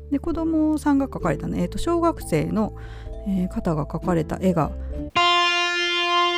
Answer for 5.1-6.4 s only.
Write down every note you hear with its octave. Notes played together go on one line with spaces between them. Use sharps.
F4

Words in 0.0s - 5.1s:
で子供さんが描かれたね、えーと小学生の、えー、方が描かれた絵が